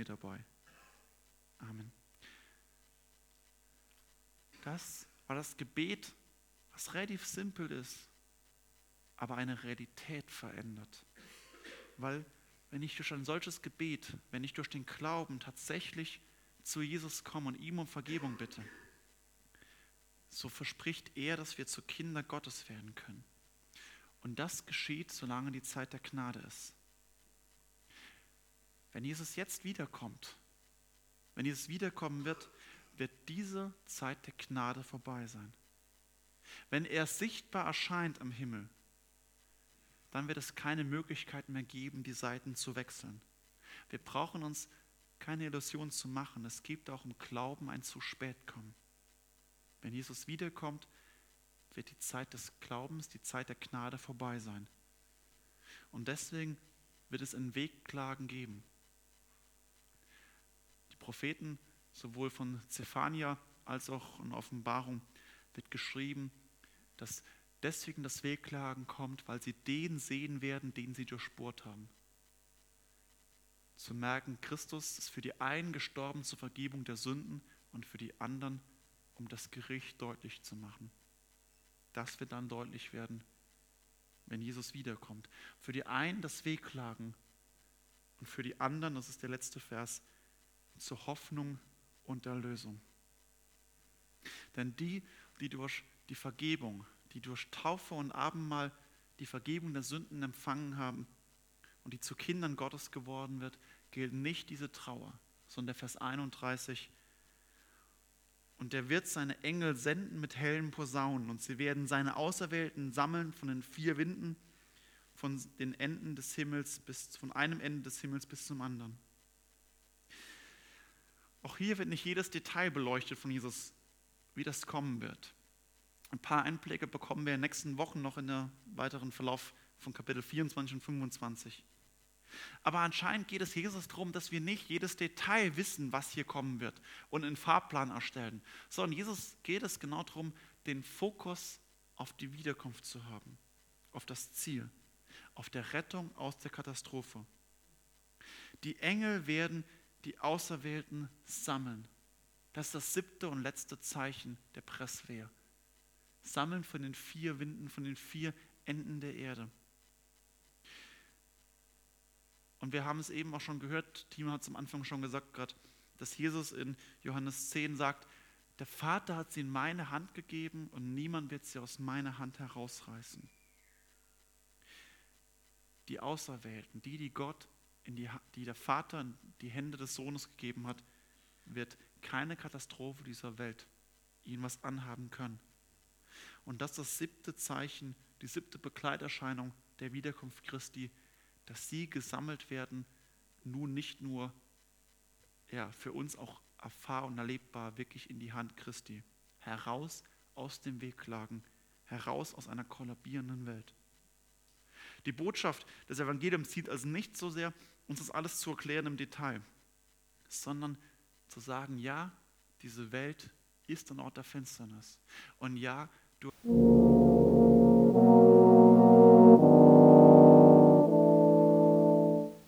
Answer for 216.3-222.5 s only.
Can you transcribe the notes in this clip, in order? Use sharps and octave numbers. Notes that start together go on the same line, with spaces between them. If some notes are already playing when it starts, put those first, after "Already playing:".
D2 C#3 F3 A#3
B2 F#3 A#3
G#2 D#3 F#3 B3 D4
E3 A3 D4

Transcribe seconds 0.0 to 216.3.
dabei. Amen. Das war das Gebet, was relativ simpel ist, aber eine Realität verändert. Weil wenn ich durch ein solches Gebet, wenn ich durch den Glauben tatsächlich zu Jesus komme und ihm um Vergebung bitte, so verspricht er, dass wir zu Kinder Gottes werden können. Und das geschieht, solange die Zeit der Gnade ist. Wenn Jesus jetzt wiederkommt, wenn Jesus wiederkommen wird, wird diese Zeit der Gnade vorbei sein. Wenn er sichtbar erscheint am Himmel, dann wird es keine Möglichkeit mehr geben, die Seiten zu wechseln. Wir brauchen uns keine Illusion zu machen. Es gibt auch im Glauben ein zu spät kommen. Wenn Jesus wiederkommt, wird die Zeit des Glaubens, die Zeit der Gnade vorbei sein. Und deswegen wird es ein Wegklagen geben. Die Propheten, sowohl von Zephania als auch in Offenbarung, wird geschrieben, dass deswegen das Wehklagen kommt, weil sie den sehen werden, den sie durchspurt haben. Zu merken, Christus ist für die einen gestorben zur Vergebung der Sünden und für die anderen, um das Gericht deutlich zu machen. Das wird dann deutlich werden, wenn Jesus wiederkommt. Für die einen das Wehklagen und für die anderen, das ist der letzte Vers, zur Hoffnung und Erlösung. Denn die, die durch die Vergebung, die durch Taufe und Abendmahl die Vergebung der Sünden empfangen haben und die zu Kindern Gottes geworden wird, gilt nicht diese Trauer, sondern der Vers 31. Und er wird seine Engel senden mit hellen Posaunen und sie werden seine Auserwählten sammeln von den vier Winden, von den Enden des Himmels bis von einem Ende des Himmels bis zum anderen. Auch hier wird nicht jedes Detail beleuchtet von Jesus, wie das kommen wird. Ein paar Einblicke bekommen wir in den nächsten Wochen noch in der weiteren Verlauf von Kapitel 24 und 25. Aber anscheinend geht es Jesus darum, dass wir nicht jedes Detail wissen, was hier kommen wird und einen Fahrplan erstellen, sondern Jesus geht es genau darum, den Fokus auf die Wiederkunft zu haben, auf das Ziel, auf der Rettung aus der Katastrophe. Die Engel werden die Auserwählten sammeln. Das ist das siebte und letzte Zeichen der Presswehr sammeln von den vier Winden, von den vier Enden der Erde. Und wir haben es eben auch schon gehört, Timo hat es am Anfang schon gesagt gerade, dass Jesus in Johannes 10 sagt, der Vater hat sie in meine Hand gegeben und niemand wird sie aus meiner Hand herausreißen. Die Auserwählten, die, die Gott, in die, die der Vater in die Hände des Sohnes gegeben hat, wird keine Katastrophe dieser Welt ihnen was anhaben können. Und das ist das siebte Zeichen, die siebte Begleiterscheinung der Wiederkunft Christi, dass sie gesammelt werden, nun nicht nur ja, für uns auch erfahrbar und erlebbar, wirklich in die Hand Christi, heraus aus dem Wehklagen, heraus aus einer kollabierenden Welt. Die Botschaft des Evangeliums zieht also nicht so sehr, uns das alles zu erklären im Detail, sondern zu sagen, ja, diese Welt ist ein Ort der Finsternis. Und ja, du